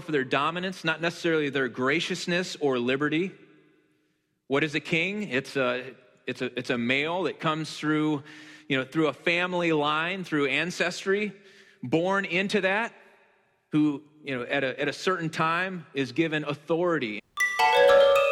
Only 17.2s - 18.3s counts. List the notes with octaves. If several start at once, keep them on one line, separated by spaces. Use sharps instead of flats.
D6 B6
A#4 F#5 A5 B5 C#7 E7
B4 C#5 G#6
C#5 D5 D6 E6 F6 G7
A#4
A#4 D#6 D#7 E7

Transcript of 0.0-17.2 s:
for their dominance, not necessarily their graciousness or liberty. What is a king? It's a, it's a, it's a male that comes through you know, through a family line, through ancestry, born into that, who, you know, at a, at a certain time is given authority